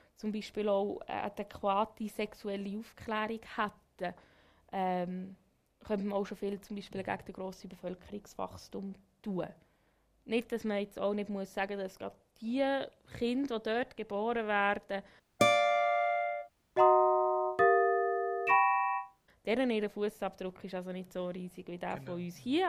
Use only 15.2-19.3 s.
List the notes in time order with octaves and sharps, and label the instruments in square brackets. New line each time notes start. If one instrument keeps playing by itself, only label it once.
[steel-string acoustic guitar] D5 [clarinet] F5
[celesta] F#4 D#5 F#5 A#5 C6 D#6
G4 A#4 F5 D#6 A6
G5 B5 C#6 A#6 D7 E7